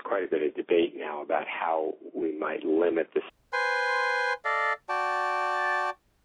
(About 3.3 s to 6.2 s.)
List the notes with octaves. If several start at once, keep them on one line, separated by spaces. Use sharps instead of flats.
B4 C5 G#5 C6
A4 D5 D#5 F5
F#4 D5 G5 A5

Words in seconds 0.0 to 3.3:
quite a bit of debate now about how we might limit the